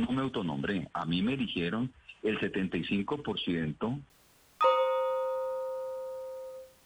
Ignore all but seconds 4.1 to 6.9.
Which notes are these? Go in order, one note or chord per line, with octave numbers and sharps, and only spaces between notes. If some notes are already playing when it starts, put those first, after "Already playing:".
C5 A#5 D#6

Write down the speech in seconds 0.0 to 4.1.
no me autonombré, a mí me dijeron el 75%